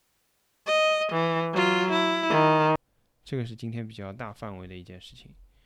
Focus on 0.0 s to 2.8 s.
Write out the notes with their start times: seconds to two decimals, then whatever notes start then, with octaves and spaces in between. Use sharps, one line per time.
0.67 D#5
1.13 E3
1.54 F#3 F4
1.92 E4
2.30 D#3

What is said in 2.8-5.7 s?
这个是今天比较大范围的一件事情。